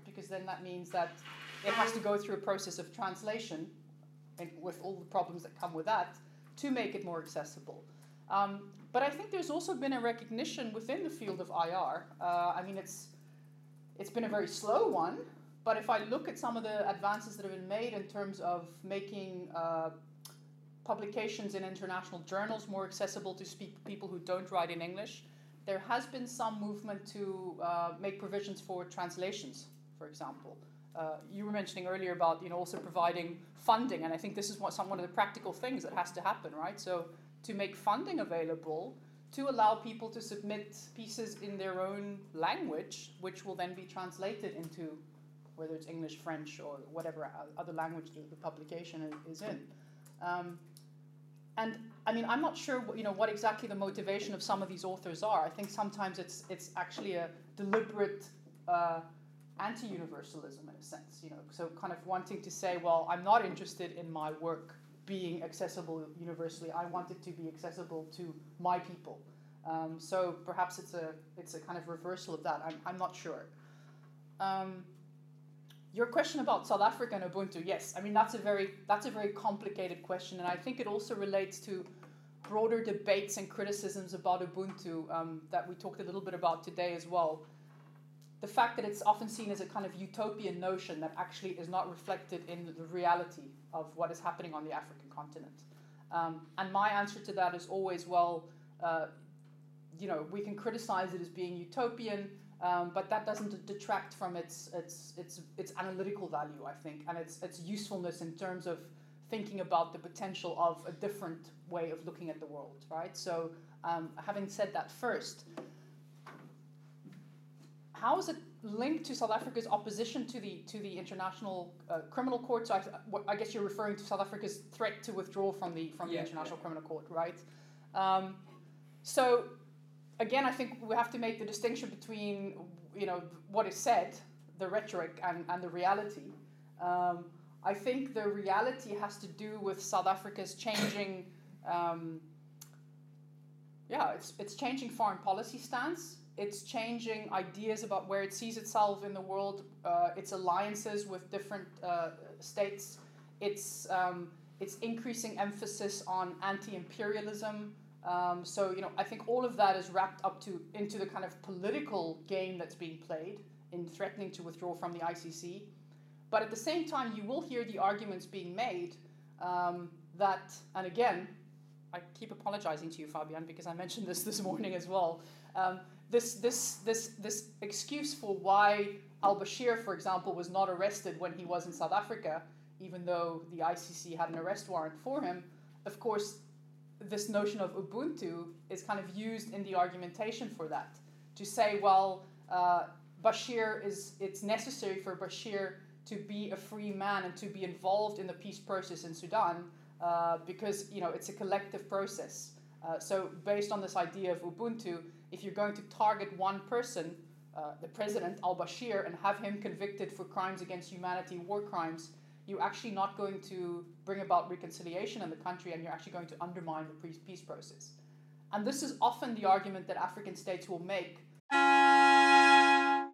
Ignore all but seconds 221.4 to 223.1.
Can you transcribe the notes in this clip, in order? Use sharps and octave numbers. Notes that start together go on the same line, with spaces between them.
C#4 F4 G#5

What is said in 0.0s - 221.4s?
Because then that means that it has to go through a process of translation, and with all the problems that come with that, to make it more accessible. Um, but I think there's also been a recognition within the field of IR. Uh, I mean, it's it's been a very slow one, but if I look at some of the advances that have been made in terms of making uh, publications in international journals more accessible to speak people who don't write in English there has been some movement to uh, make provisions for translations, for example. Uh, you were mentioning earlier about you know also providing funding, and I think this is what some one of the practical things that has to happen, right? So to make funding available to allow people to submit pieces in their own language, which will then be translated into whether it's English, French, or whatever other language the, the publication is in. Um, and I mean, I'm not sure, you know, what exactly the motivation of some of these authors are. I think sometimes it's it's actually a deliberate uh, anti-universalism in a sense, you know. So kind of wanting to say, well, I'm not interested in my work being accessible universally. I want it to be accessible to my people. Um, so perhaps it's a it's a kind of reversal of that. I'm I'm not sure. Um, your question about South Africa and Ubuntu, yes, I mean that's a very that's a very complicated question, and I think it also relates to broader debates and criticisms about Ubuntu um, that we talked a little bit about today as well. The fact that it's often seen as a kind of utopian notion that actually is not reflected in the reality of what is happening on the African continent. Um, and my answer to that is always, well, uh, you know, we can criticize it as being utopian, um, but that doesn't detract from its, its, its, its analytical value, I think, and its, its usefulness in terms of thinking about the potential of a different way of looking at the world, right? So, um, having said that first, how is it linked to South Africa's opposition to the to the International uh, Criminal Court? So I, I, guess you're referring to South Africa's threat to withdraw from the from yeah, the International yeah. Criminal Court, right? Um, so again, I think we have to make the distinction between you know what is said, the rhetoric, and, and the reality. Um, I think the reality has to do with South Africa's changing. Um, yeah, it's it's changing foreign policy stance it's changing ideas about where it sees itself in the world, uh, its alliances with different uh, states, its, um, its increasing emphasis on anti-imperialism. Um, so you know, I think all of that is wrapped up to into the kind of political game that's being played in threatening to withdraw from the ICC. But at the same time, you will hear the arguments being made um, that, and again, I keep apologizing to you, Fabian, because I mentioned this this morning as well. Um, this, this, this, this excuse for why al Bashir, for example, was not arrested when he was in South Africa, even though the ICC had an arrest warrant for him, of course, this notion of Ubuntu is kind of used in the argumentation for that. To say, well, uh, Bashir is, it's necessary for Bashir to be a free man and to be involved in the peace process in Sudan uh, because, you know, it's a collective process. Uh, so based on this idea of Ubuntu, if you're going to target one person, uh, the president al-Bashir, and have him convicted for crimes against humanity, war crimes, you're actually not going to bring about reconciliation in the country, and you're actually going to undermine the peace process. And this is often the argument that African states will make